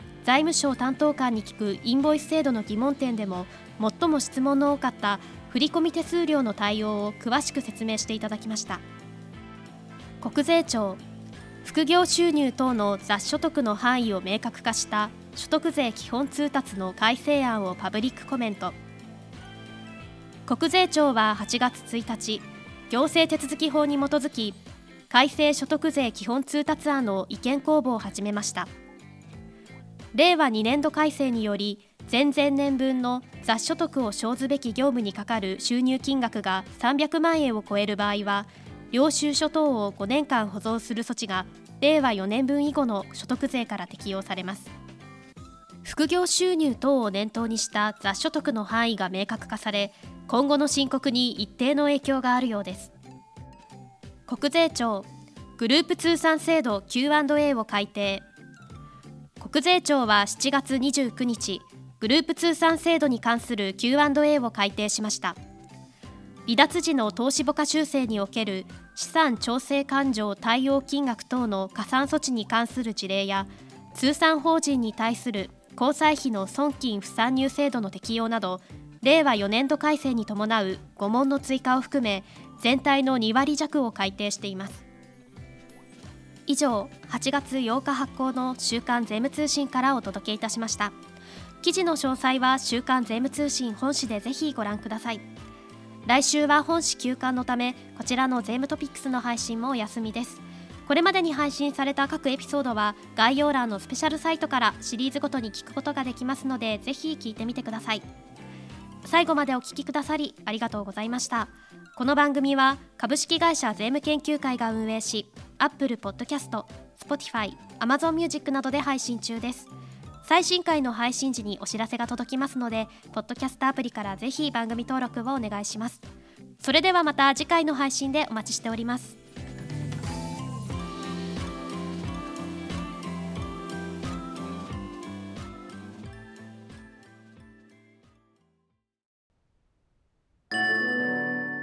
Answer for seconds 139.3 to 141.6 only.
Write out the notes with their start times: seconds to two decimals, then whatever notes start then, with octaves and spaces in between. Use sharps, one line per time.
140.51 A2 D#4 F#4 F#5 A6 F#7
140.68 F3 A4
140.79 B3
140.99 D3 F#3